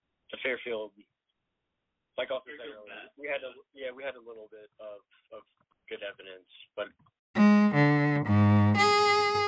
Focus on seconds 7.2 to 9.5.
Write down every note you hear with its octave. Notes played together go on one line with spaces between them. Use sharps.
G#3
D3
G#2
G#4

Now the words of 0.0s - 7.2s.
The Fairfield. Like also said earlier, we had a yeah we had a little bit of of good evidence, but